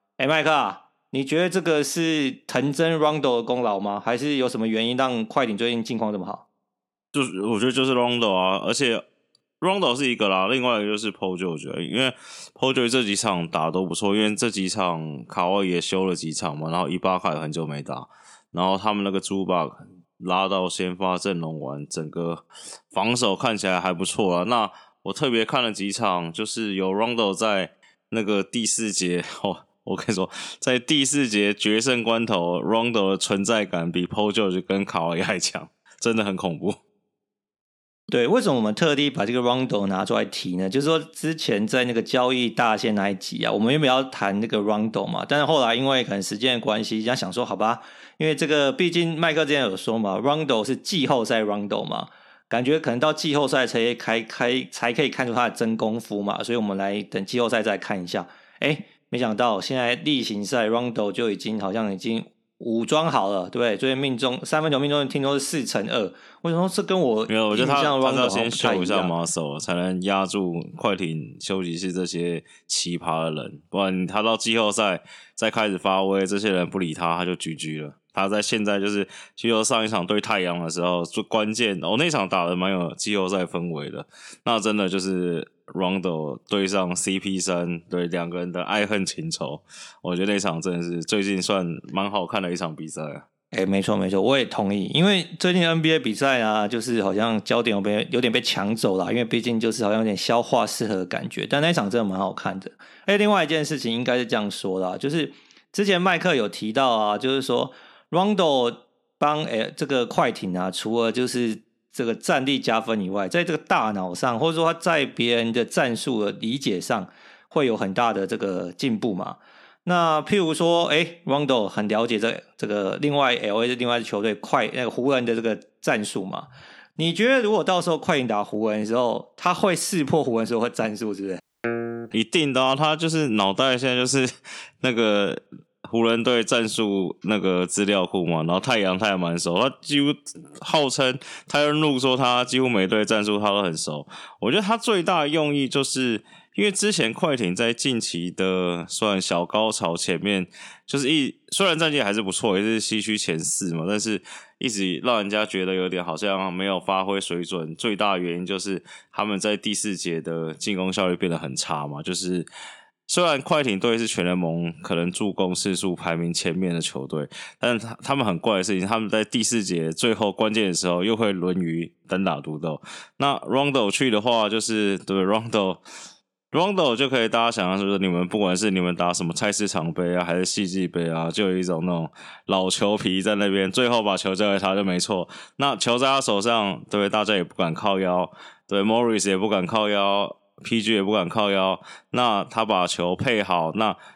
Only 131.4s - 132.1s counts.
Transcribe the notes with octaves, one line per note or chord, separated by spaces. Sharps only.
A#2